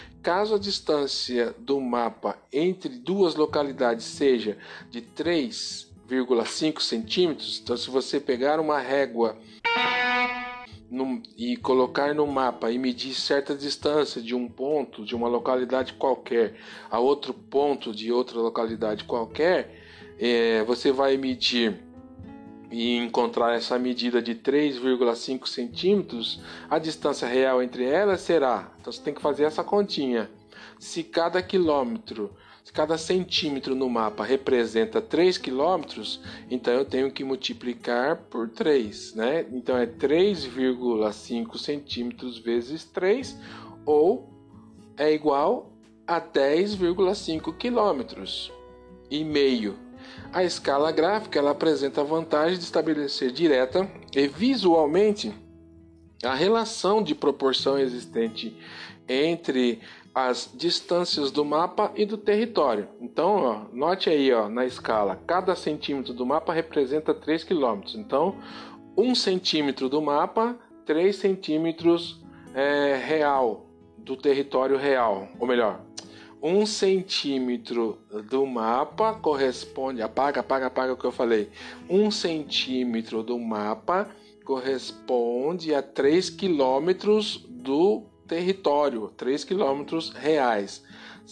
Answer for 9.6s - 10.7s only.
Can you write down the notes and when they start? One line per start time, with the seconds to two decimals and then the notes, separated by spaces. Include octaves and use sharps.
9.65 A#4
9.76 B3
9.86 B3